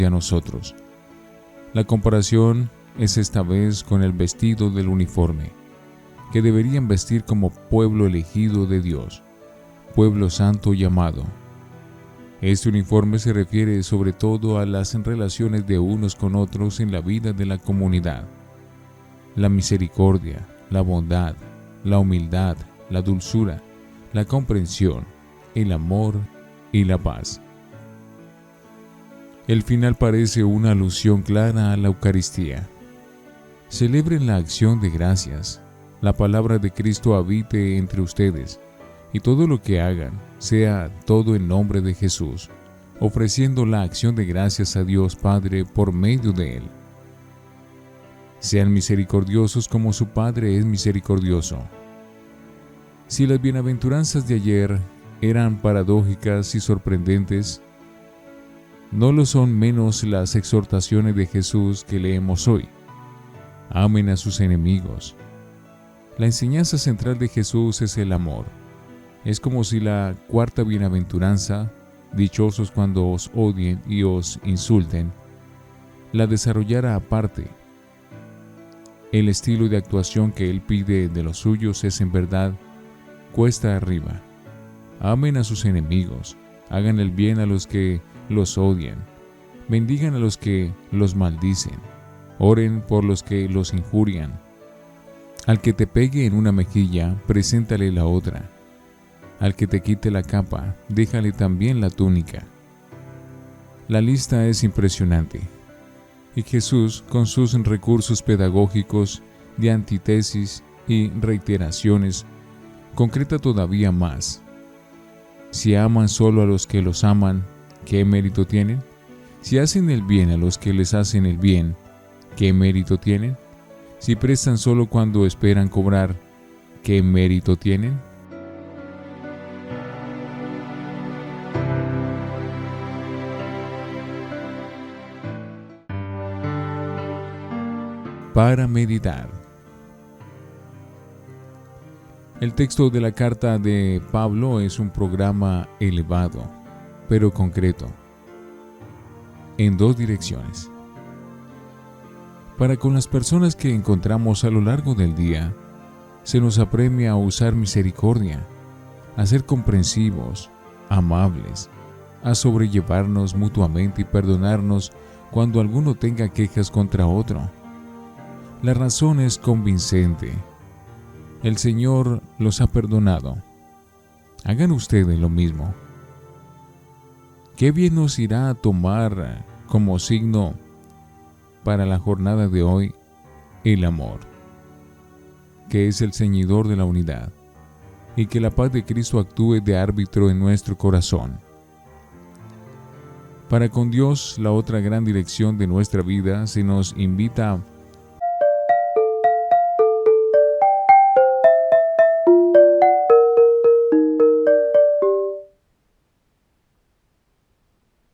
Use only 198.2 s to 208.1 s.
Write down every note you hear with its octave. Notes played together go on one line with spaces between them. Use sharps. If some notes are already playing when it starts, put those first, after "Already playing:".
Already playing: F5
D5
F5
A4
F5
F5
A4
A4
D5
G5
G5
C5
E5
E5
E5
F4
D5
F#5
A#4
A#4
A#4
D#4
A#4
D5
D5
G4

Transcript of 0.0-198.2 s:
y a nosotros. La comparación es esta vez con el vestido del uniforme, que deberían vestir como pueblo elegido de Dios, pueblo santo y amado este uniforme se refiere sobre todo a las relaciones de unos con otros en la vida de la comunidad. La misericordia, la bondad, la humildad, la dulzura, la comprensión, el amor y la paz. El final parece una alusión clara a la Eucaristía. Celebren la acción de gracias, la palabra de Cristo habite entre ustedes y todo lo que hagan sea todo en nombre de Jesús, ofreciendo la acción de gracias a Dios Padre por medio de Él. Sean misericordiosos como su Padre es misericordioso. Si las bienaventuranzas de ayer eran paradójicas y sorprendentes, no lo son menos las exhortaciones de Jesús que leemos hoy. Amen a sus enemigos. La enseñanza central de Jesús es el amor es como si la cuarta bienaventuranza, dichosos cuando os odien y os insulten, la desarrollara aparte. El estilo de actuación que él pide de los suyos es en verdad cuesta arriba. Amen a sus enemigos, hagan el bien a los que los odian, bendigan a los que los maldicen, oren por los que los injurian. Al que te pegue en una mejilla, preséntale la otra al que te quite la capa, déjale también la túnica. La lista es impresionante. Y Jesús, con sus recursos pedagógicos de antítesis y reiteraciones, concreta todavía más. Si aman solo a los que los aman, ¿qué mérito tienen? Si hacen el bien a los que les hacen el bien, ¿qué mérito tienen? Si prestan solo cuando esperan cobrar, ¿qué mérito tienen? Para meditar. El texto de la carta de Pablo es un programa elevado, pero concreto, en dos direcciones. Para con las personas que encontramos a lo largo del día, se nos apremia a usar misericordia, a ser comprensivos, amables, a sobrellevarnos mutuamente y perdonarnos cuando alguno tenga quejas contra otro. La razón es convincente el Señor los ha perdonado. Hagan ustedes lo mismo. Qué bien nos irá a tomar como signo para la jornada de hoy el amor, que es el ceñidor de la unidad, y que la paz de Cristo actúe de árbitro en nuestro corazón. Para con Dios, la otra gran dirección de nuestra vida se nos invita